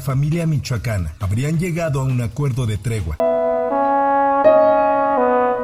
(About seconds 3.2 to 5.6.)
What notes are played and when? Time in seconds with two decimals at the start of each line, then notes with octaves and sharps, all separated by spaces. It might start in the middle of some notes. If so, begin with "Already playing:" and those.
Already playing: B3 E5
3.71 C#4
4.44 C#4 D#5
5.18 B3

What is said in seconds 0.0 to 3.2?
familia michoacana habrían llegado a un acuerdo de tregua